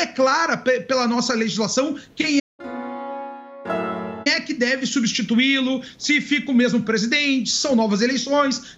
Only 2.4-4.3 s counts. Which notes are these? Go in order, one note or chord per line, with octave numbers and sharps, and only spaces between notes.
B3 C#4 F4
F#2 A2 A4 E5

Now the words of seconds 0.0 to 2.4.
clara pela nossa legislação quem